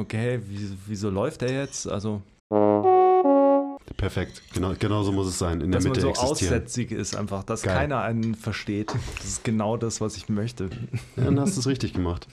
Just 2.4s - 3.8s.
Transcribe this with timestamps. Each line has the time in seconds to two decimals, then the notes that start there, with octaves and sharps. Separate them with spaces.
2.51 G#2
2.84 F#4
3.24 C#4